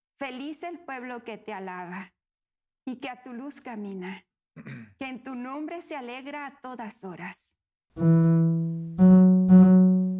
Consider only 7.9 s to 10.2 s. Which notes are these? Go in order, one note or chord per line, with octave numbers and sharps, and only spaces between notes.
E3
F#3
F#3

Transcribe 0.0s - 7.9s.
feliz el pueblo que te alaba y que a tu luz camina, que en tu nombre se alegra a todas horas